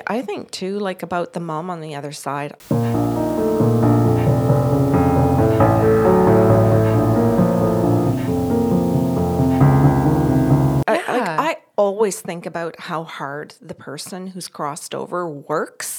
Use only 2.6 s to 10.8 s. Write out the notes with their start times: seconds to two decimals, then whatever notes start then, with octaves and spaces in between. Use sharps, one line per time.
2.71 A#2
2.94 A#1
3.16 D#4
3.37 A3
3.60 A#2
3.83 A#1
4.05 F2
4.27 F1
4.49 F1
4.72 C#3
4.94 F2
5.16 F1
5.38 A2
5.60 A1
5.82 A3
6.05 F#3
6.27 A2
6.49 A1
6.71 A2
6.94 A#1
7.16 A#3
7.38 F3
7.61 A2
7.83 A#1
8.05 C3
8.28 F2
8.50 A#3
8.71 F3
8.94 C3
9.16 F2
9.39 C3
9.61 C#2
9.84 C#2
10.05 D#3
10.28 C3
10.50 C#2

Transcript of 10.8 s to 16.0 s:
Yeah. I, like, I always think about how hard the person who's crossed over works.